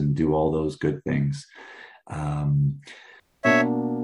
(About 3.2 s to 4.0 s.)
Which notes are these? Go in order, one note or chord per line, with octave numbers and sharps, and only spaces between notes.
B2 A#3 D4 C#5 E5